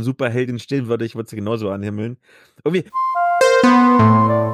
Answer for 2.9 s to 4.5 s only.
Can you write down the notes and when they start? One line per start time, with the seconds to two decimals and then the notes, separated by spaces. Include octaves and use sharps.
2.94 C6
3.15 F5
3.41 A#4 C5
3.63 B3 C6
3.99 A2
4.29 D5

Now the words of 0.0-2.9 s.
Superheldin stehen würde, ich würde sie genauso anhimmeln. Irgendwie,